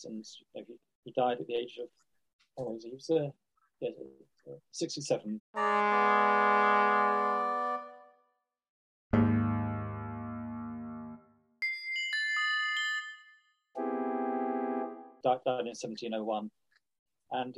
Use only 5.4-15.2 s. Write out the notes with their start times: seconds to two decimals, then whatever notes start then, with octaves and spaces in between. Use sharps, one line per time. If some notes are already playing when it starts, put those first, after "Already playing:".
5.56 G#3 D5 A#5
5.91 B3 D5
9.13 D#2 G#2
11.62 C7
11.96 F#7
12.13 A6
12.37 D#6
12.77 G7
13.76 B3 C4 E4 G4 G#4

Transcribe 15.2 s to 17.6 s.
Died, died in 1701, and